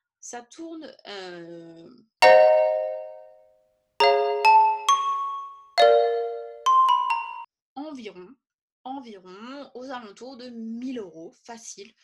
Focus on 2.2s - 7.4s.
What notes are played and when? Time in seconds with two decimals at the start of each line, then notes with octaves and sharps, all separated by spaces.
2.22 C5 D#5 F#5 A#5
4.00 G#4 C#5 F5 A#5
4.45 A5
4.89 C#6
5.78 A#4 D5 F5
6.66 C6
6.89 B5
7.10 A#5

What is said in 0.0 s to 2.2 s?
ça tourne euh,